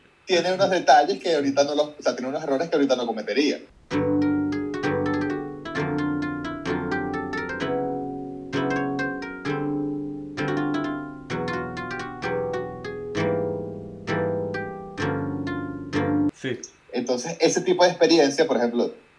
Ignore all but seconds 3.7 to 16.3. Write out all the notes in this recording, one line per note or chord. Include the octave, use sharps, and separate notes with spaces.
G2 D3 F#3 B3 B4
A#4
G#4
F#4
G2 D3 F#3 B3 G4
A4
G#4
G4
F#4
E4
F2 D3 F#3 A#3 F4
F4
F4
E4
F2 D3 F#3 A#3 F4
G4
A4
A4 A#4
C5
C#3 F#3 B3 E4 B4
C#3 F#3 B3 E4 C5
C5
C#5
C5
A#4
D3 G3 C4 G#4
D3 G3 C4 F4
F#4
F4
E4
F4
E2 B2 F#3 F#4
F4
F#4
F4
G4
F#4
E2 B2 F#3 G4
F#4
G#4
G#2 E3 G3 A#3
G#2 E3 G3 A#3 A4
G4
G2 D3 F3 A#3 C#4 F#4
F4
G2 D3 F3 A#3 C#4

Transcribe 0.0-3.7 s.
tiene unos detalles que ahorita no los, o sea, tiene unos errores que ahorita no cometería.